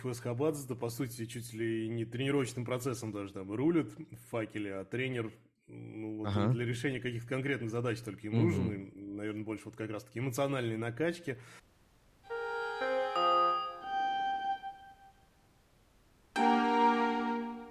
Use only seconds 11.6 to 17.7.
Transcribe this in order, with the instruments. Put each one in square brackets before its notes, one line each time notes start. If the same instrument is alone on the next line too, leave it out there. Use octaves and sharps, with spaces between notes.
[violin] G#4 G5 [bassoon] A#4
[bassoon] C4
[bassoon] F3 [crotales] D#6
[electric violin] G5
[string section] A#3 A#4 [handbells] D4 G4 F#5 [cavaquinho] G5 [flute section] A#5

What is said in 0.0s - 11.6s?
и Эсхабадзе, да, по сути, чуть ли не тренировочным процессом даже там рулят в факеле, а тренер ну, вот ага. для решения каких-то конкретных задач только им угу. нужен, наверное, больше вот как раз-таки эмоциональные накачки.